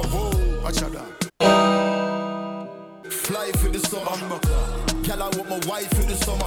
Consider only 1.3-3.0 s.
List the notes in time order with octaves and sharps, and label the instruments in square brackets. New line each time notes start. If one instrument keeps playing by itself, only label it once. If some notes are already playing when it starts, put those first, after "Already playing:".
[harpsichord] E3 G3 D#4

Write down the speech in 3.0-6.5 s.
Fly for the summer. Girl, I want my wife for the summer.